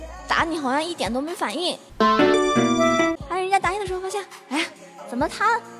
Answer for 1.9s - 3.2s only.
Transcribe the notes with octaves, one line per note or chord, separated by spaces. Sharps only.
A3 C6
D4 F#4 A4 D5
D6
B2 A#3 E4
E5
E4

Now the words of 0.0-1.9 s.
打你好像一点都没反应。